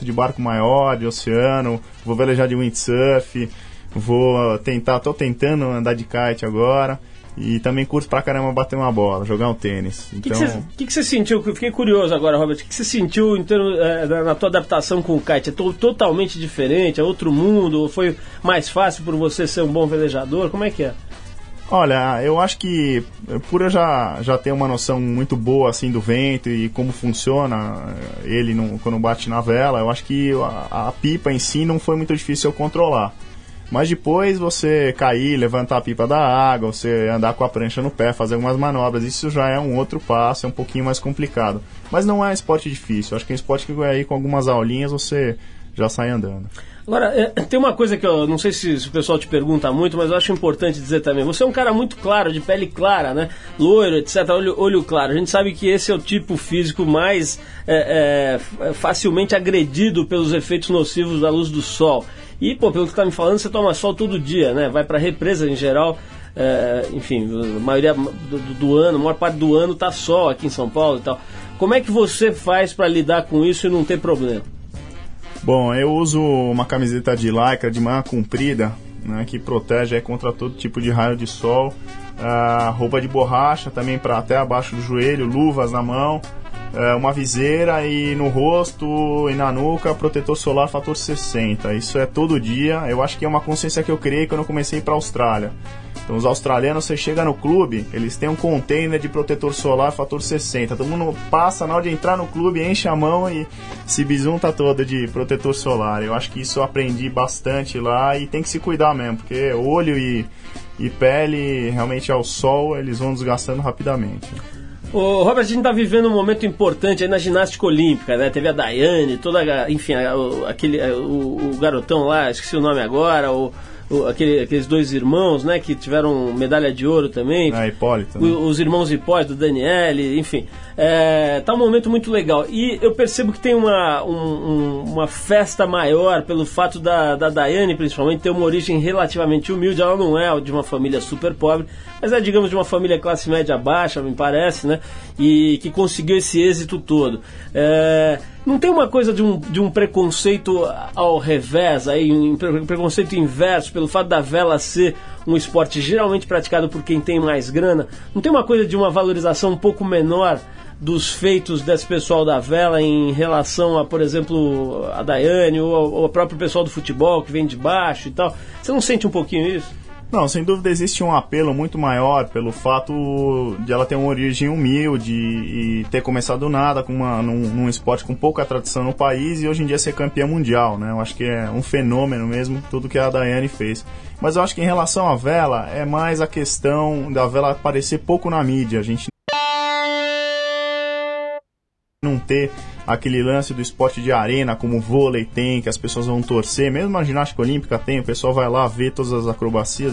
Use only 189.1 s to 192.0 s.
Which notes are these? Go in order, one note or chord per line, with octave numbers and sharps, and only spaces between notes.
D5 A5